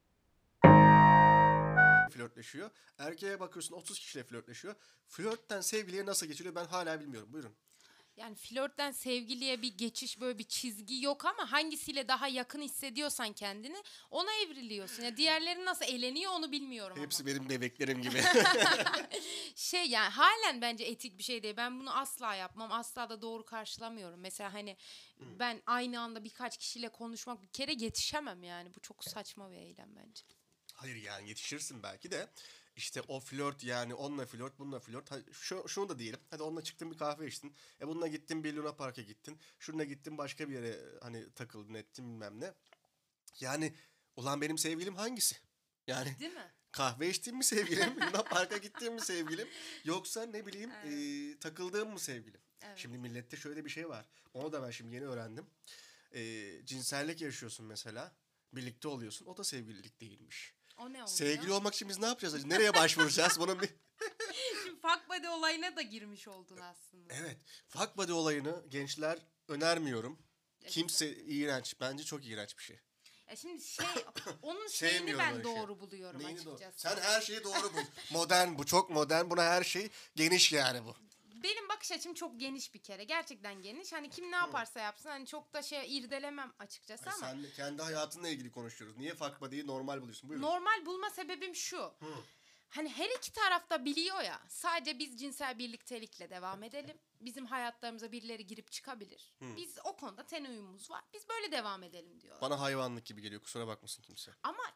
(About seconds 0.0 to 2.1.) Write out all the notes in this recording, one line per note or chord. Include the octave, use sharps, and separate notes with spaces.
G#1 A#5
F#5